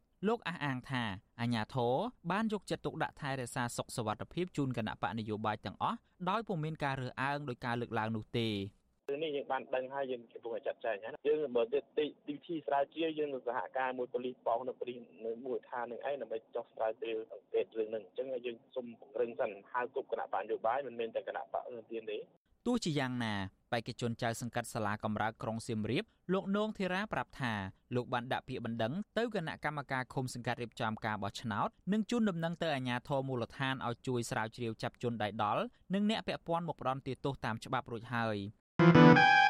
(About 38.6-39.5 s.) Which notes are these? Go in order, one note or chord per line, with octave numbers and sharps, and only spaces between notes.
E3 F3
D3 E3 B3
G5 G#5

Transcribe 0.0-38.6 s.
លោកអះអាងថាអាញាធរបានយកចិត្តទុកដាក់ថែរក្សាសុខសวัสดิភាពជូនគណៈបកនយោបាយទាំងអស់ដោយពុំមានការរើសអើងដោយការលើកឡើងនោះទេរឿងនេះយើងបានដឹងហើយយើងកំពុងតែចាត់ចែងណាយើងបើទីទីវិធីស្រាវជ្រាវយើងនឹងសហការមួយប៉ូលីសប៉ោះនៅប៉ូលីសនៅមូលដ្ឋាននឹងឯងដើម្បីចោះស្រាវជ្រាវសង្កេតរឿងហ្នឹងអញ្ចឹងយើងសូមពង្រឹងសិនហៅគ្រប់គណៈបញ្ញយោបាយមិនមែនតែគណៈបកទៀនទេទោះជាយ៉ាងណាបេក្ខជនចៅសង្កាត់សាលាកំរើកក្រុងសៀមរាបលោកនងធីរ៉ាប្រាប់ថាលោកបានដាក់ពាក្យបណ្ដឹងទៅគណៈកម្មការឃុំសង្កាត់រៀបចំការបោះឆ្នោតនិងជូនដំណឹងទៅអាជ្ញាធរមូលដ្ឋានឲ្យជួយស្រាវជ្រាវចាប់ជនដៃដល់និងអ្នកពាក់ព័ន្ធមកផ្ដន់ទោសតាមច្បាប់រួចហើយ